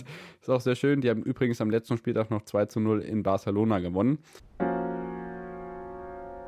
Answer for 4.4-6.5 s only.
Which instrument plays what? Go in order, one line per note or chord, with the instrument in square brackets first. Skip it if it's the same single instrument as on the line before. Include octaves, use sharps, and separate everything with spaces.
[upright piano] F3 A#3 C#4 F#4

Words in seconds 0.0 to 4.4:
Mhm. Ist auch sehr schön. Die haben übrigens am letzten Spieltag noch 2 zu 0 in Barcelona gewonnen.